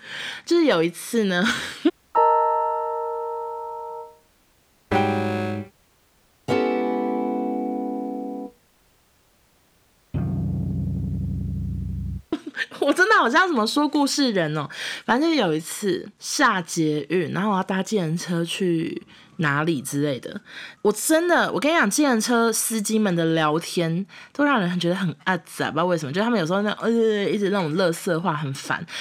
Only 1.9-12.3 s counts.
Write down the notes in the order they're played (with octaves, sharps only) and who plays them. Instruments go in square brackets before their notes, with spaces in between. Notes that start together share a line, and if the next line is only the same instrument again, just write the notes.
[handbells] A#4 D#5 A5 A#5 E6
[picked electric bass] G#2 [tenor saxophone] F#3 [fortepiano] G3 G5
[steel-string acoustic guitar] G#3 B3 C#4 E4 G4 A4
[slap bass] C2 F#2 D#3 F3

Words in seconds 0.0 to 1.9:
就是有一次呢，